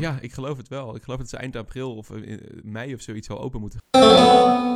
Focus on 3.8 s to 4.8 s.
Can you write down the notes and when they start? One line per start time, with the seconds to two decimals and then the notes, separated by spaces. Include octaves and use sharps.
3.94 C4
4.02 A3
4.10 F#3
4.17 B3